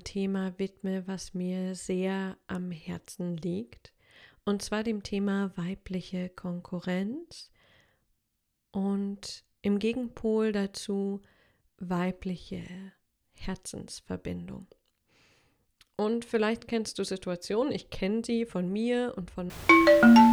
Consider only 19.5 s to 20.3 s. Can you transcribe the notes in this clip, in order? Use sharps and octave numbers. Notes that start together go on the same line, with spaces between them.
E4
D5
A#3
A5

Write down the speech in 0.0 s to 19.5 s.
Thema widme, was mir sehr am Herzen liegt, und zwar dem Thema weibliche Konkurrenz und im Gegenpol dazu weibliche Herzensverbindung. Und vielleicht kennst du Situationen, ich kenne sie von mir und von